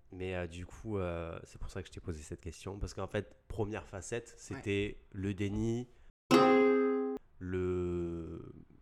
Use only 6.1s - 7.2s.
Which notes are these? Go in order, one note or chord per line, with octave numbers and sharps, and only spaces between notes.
C4 G#4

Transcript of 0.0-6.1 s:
Mais euh, du coup, euh, c'est pour ça que je t'ai posé cette question. Parce qu'en fait, première facette, c'était le déni,